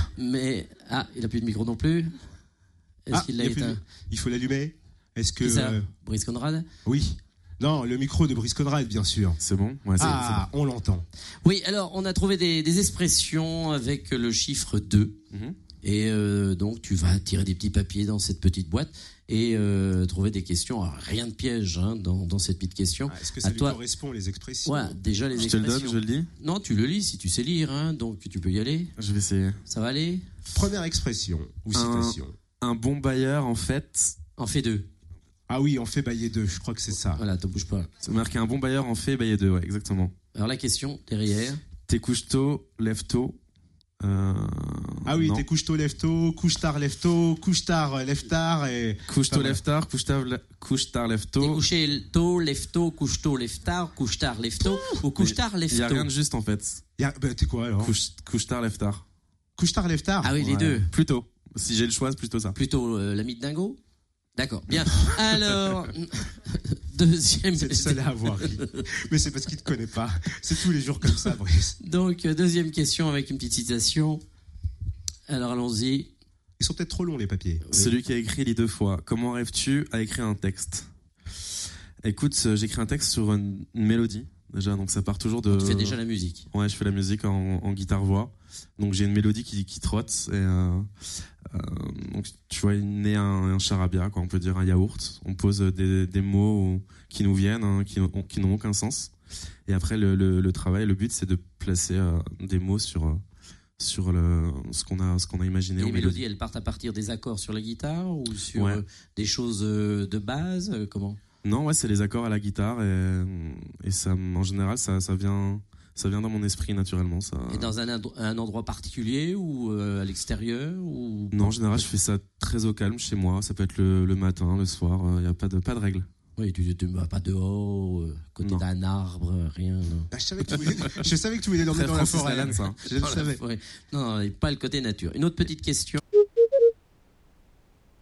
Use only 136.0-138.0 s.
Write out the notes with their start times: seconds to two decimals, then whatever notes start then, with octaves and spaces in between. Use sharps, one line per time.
136.13 G#4
136.37 A#4
136.52 C#5
136.60 A#4